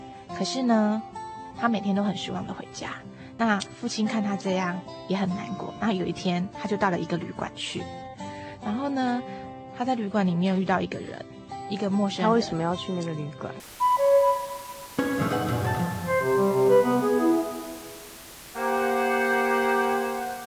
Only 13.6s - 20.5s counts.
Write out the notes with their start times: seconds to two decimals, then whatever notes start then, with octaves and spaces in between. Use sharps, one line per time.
13.80 B5
13.98 C#5
14.21 B5
14.99 C#4 B4 C#5
15.18 G2 A#2 D3 D#3 F3 A3
15.30 D#4 G#4 B4 F#5
15.47 C#2 F#2 A#2
15.62 F#2 C#5 A5
15.76 C#3 F3
16.06 C5
16.21 C3
16.37 G3
16.53 C3
16.69 B4
16.85 B3
17.02 G#4
17.19 E4
18.57 A#3 G4 C5 F#5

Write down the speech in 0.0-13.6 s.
可是呢，他每天都很失望的回家。那父亲看他这样也很难过。然后有一天，他就到了一个旅馆去。然后呢，他在旅馆里面遇到一个人，一个陌生人。他为什么要去那个旅馆？